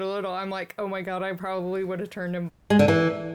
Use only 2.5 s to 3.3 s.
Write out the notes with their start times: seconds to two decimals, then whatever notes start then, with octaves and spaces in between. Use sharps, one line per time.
2.70 G#3
2.79 D3
2.88 E3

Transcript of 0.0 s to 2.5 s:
a little. I'm like, oh my god, I probably would have turned him